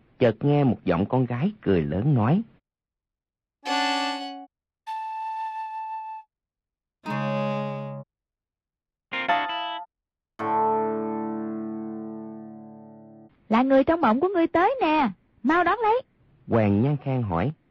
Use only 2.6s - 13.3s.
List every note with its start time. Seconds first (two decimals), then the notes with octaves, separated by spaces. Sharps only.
3.65 C#4 D4 F#5 A5
4.86 A5
7.06 C#3 G#3 D#4
9.13 C4 F4 A#4
9.28 D4 E4 F#4 F5 A5 D#6
9.49 E4
10.39 A2 D3